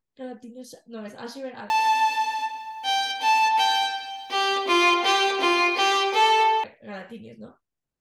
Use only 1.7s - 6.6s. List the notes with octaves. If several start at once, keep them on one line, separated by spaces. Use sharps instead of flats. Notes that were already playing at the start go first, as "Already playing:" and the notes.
Already playing: A5
G5
A5
G5
G4
F4
G4
F4
G4
A4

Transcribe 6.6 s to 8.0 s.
Galatinius, ¿no?